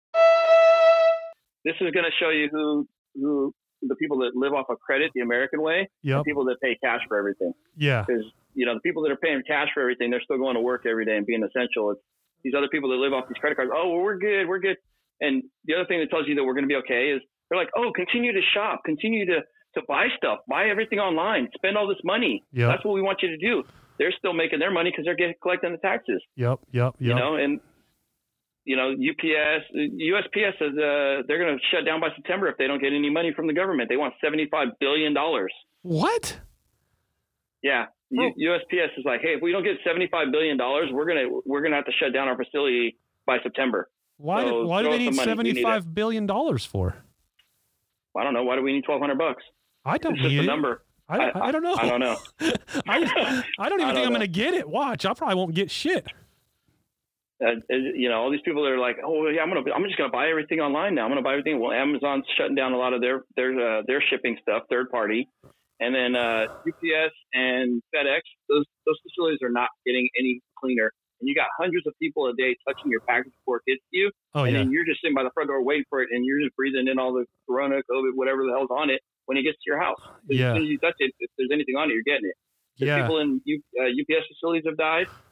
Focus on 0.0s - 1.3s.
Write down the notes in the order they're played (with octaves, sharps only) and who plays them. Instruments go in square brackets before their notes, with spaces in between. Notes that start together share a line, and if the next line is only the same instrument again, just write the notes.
[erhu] E5
E5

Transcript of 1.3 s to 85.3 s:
This is going to show you who who the people that live off of credit the American way, Yep. people that pay cash for everything. Yeah. Because you know, the people that are paying cash for everything, they're still going to work every day and being essential. It's these other people that live off these credit cards. Oh, well, we're good, we're good. And the other thing that tells you that we're going to be okay is they're like, oh, continue to shop, continue to to buy stuff, buy everything online, spend all this money. Yep. That's what we want you to do. They're still making their money because they're getting collecting the taxes. Yep. Yep. Yep. You know, and you know, UPS, USPS says uh, they're going to shut down by September if they don't get any money from the government. They want seventy-five billion dollars. what? Yeah. U- USPS is like, hey, if we don't get seventy-five billion dollars, we're gonna we're gonna have to shut down our facility by September. Why? So do, why do they need some money. We need seventy-five billion dollars for? I don't know. Why do we need twelve hundred bucks? I don't It's just need a number. I, don't- I, don't know. I don't know. I, I don't even I think don't I'm going to get it. Watch, I probably won't get shit. Uh, you know, all these people that are like, oh yeah, I'm gonna, I'm just gonna buy everything online now. I'm gonna buy everything. Well, Amazon's shutting down a lot of their their uh, their shipping stuff, third party, and then uh, UPS and FedEx. Those those facilities are not getting any cleaner. And you got hundreds of people a day touching your package before it gets to you, Oh and yeah, then you're just sitting by the front door waiting for it, and you're just breathing in all the Corona, COVID, whatever the hell's on it when it gets to your house. Yeah. As soon as you touch it, if there's anything on it, you're getting it. The yeah, people in U, uh, UPS facilities have died.